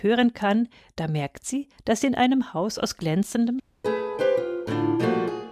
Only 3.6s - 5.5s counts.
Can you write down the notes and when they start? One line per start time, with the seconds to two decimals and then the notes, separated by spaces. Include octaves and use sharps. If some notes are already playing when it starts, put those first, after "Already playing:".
3.84 A3 G#4 B4
4.19 G4 B4 C5 G5
4.37 F4
4.67 A2 D3 C4 D4 F4
4.99 F3 G3 A3 A#3 F4 F#4
5.27 G#4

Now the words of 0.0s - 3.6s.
hören kann, da merkt sie, dass sie in einem Haus aus glänzendem